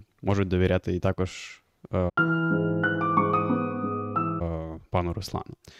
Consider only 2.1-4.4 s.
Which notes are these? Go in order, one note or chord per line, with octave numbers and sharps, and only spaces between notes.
E3 F6
G#2
E3 F#6
D6
G#2 C#6
D#6
B3
G#2
E3 E6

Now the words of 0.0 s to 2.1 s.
можуть довіряти і також